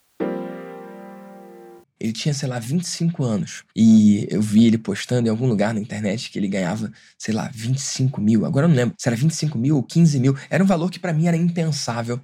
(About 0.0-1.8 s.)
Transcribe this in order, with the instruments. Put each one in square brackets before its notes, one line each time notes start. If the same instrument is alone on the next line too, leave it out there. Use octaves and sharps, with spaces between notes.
[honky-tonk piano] F3 G3 A#3 C4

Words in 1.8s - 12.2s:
ele tinha, sei lá, 25 anos. E eu vi ele postando em algum lugar na internet que ele ganhava, sei lá, 25 mil. Agora eu não lembro se era 25 mil ou 15 mil. Era um valor que para mim era impensável.